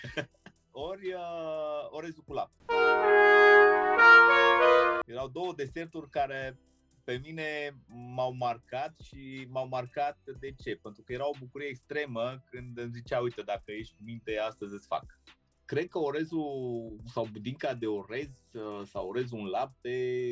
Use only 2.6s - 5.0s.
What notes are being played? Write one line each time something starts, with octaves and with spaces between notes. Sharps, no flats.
G#3 D#4 F#4 A#4
G#4
A#3 F4 A#4
A#4 C#5
B4 D#5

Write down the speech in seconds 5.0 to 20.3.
Erau două deserturi care pe mine m-au marcat și m-au marcat de ce? Pentru că era o bucurie extremă când îmi zicea, uite, dacă ești cu minte, astăzi îți fac. Cred că orezul sau budinca de orez uh, sau orezul în lapte,